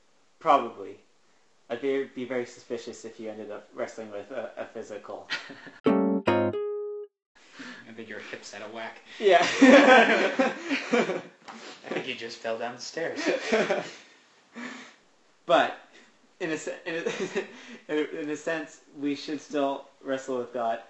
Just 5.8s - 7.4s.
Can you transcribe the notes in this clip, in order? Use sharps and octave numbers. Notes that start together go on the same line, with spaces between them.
G3 A3 A#3 C#4 A4
G#2 C4 F4 C#5 D#5 A#5
G#4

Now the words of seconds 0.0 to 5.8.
probably. I'd be, be very suspicious if you ended up wrestling with a, a physical.